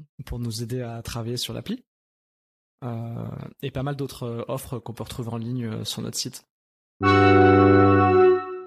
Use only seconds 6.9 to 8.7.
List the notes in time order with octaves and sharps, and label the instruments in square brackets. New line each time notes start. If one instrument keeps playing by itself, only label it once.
[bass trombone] G2 [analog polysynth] F#4 E6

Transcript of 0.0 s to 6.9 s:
pour nous aider à travailler sur l'appli. Euh, et pas mal d'autres euh, offres qu'on peut retrouver en ligne sur notre site.